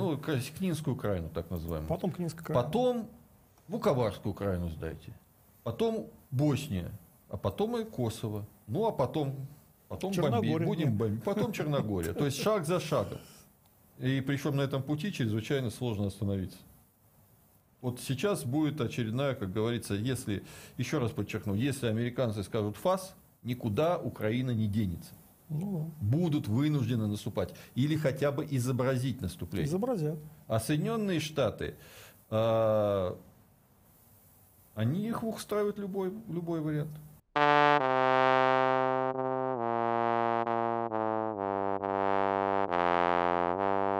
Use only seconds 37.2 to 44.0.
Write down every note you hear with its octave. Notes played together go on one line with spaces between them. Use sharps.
D3
C3
C3
A#2
A#2
A2
G2
G2
F2
G2